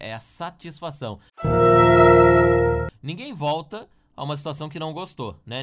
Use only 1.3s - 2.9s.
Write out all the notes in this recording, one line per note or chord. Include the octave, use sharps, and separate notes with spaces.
D#2 A#2 D#3 F3 A#4 E5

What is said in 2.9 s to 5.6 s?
Ninguém volta a uma situação que não gostou, né?